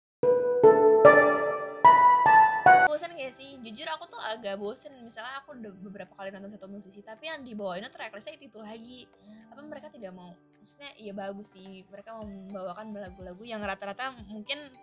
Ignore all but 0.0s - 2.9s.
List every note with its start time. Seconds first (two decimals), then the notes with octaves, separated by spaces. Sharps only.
0.23 B4
0.64 A4
1.05 D5
1.85 B5
2.26 A5
2.66 F#5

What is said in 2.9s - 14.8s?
bosan kayak sih? Jujur aku tuh agak bosan misalnya aku udah beberapa kali nonton satu musisi tapi yang dibawainnya tracklistnya itu, itu lagi. Apa mereka tidak mau? Maksudnya iya bagus sih. Mereka mau membawakan lagu-lagu yang rata-rata mungkin